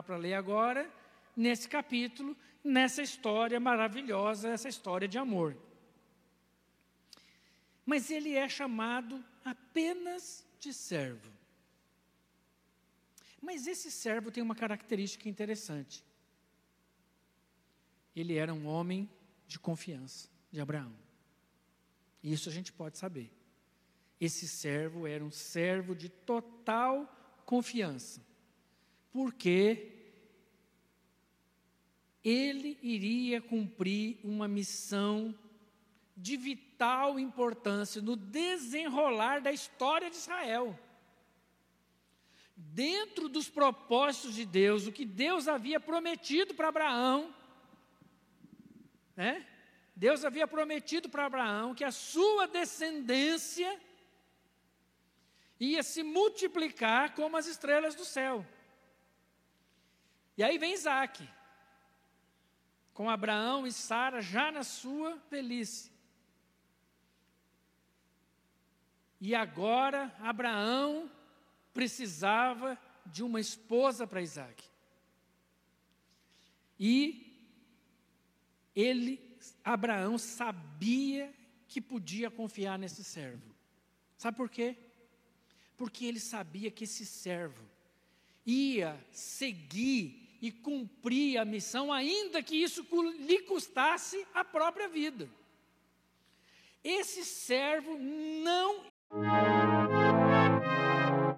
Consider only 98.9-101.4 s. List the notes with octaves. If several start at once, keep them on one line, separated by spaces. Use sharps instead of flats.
A2 G#3 D#4 G#4
A2 E3 A3 C4 G#4 C5
A4 C#5
C#3 E3 C4 C5 D#5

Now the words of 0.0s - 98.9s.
para ler agora. Nesse capítulo, nessa história maravilhosa, essa história de amor. Mas ele é chamado apenas de servo. Mas esse servo tem uma característica interessante. Ele era um homem de confiança de Abraão. Isso a gente pode saber. Esse servo era um servo de total confiança, porque ele iria cumprir uma missão de vital importância no desenrolar da história de Israel. Dentro dos propósitos de Deus, o que Deus havia prometido para Abraão, né? Deus havia prometido para Abraão que a sua descendência ia se multiplicar como as estrelas do céu. E aí vem Isaac, com Abraão e Sara já na sua velhice. E agora Abraão precisava de uma esposa para Isaac. E ele, Abraão, sabia que podia confiar nesse servo. Sabe por quê? porque ele sabia que esse servo ia seguir e cumprir a missão, ainda que isso lhe custasse a própria vida. Esse servo não